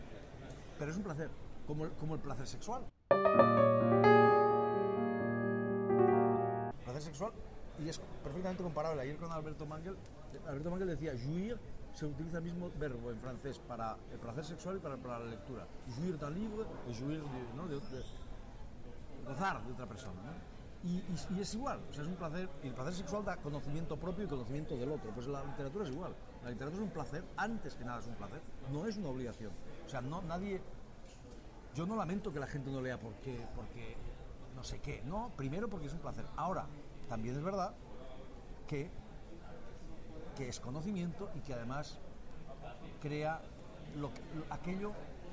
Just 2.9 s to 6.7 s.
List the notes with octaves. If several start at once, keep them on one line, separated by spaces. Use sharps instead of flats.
G3 D5
D#5
A#2
D5
A#2 C#5
A#2
G4
A#3 G#4
A#2
A#3
G3
A#3
A#2
G3
G3
A#2 G4
F#4
G4
A#3
A#3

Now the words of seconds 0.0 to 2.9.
Pero es un placer, como el, como el placer sexual.